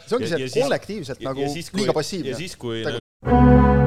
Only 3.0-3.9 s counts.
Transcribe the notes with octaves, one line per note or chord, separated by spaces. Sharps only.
C#2 C#3 B3